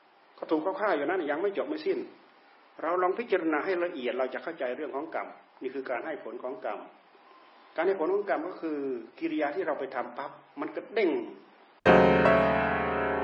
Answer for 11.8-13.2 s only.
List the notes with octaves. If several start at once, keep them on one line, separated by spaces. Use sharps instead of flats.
D#2 C#3 F#3 A3 C5 D#5
C#5 E5